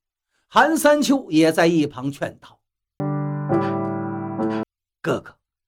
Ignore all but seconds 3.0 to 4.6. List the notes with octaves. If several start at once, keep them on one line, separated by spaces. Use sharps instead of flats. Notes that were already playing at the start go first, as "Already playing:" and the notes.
Already playing: D3 G3 D4
A2 G3 E4
A2 A3 E4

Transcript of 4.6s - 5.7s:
：“哥哥，